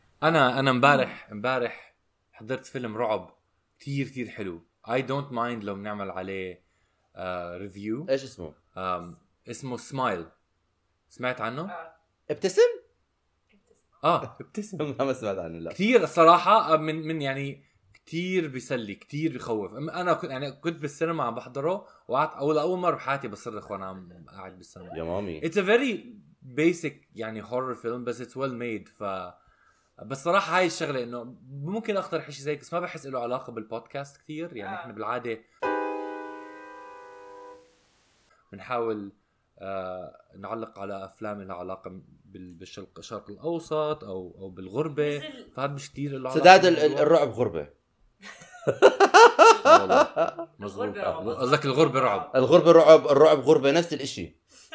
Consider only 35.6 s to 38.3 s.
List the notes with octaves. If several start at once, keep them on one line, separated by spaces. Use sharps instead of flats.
D#4 G4 G#4 B4 C5